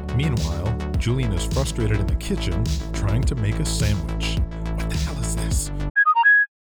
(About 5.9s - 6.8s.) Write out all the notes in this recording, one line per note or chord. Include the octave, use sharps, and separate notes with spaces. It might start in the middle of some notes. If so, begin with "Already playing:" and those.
G#6
D#6
A#5
G#6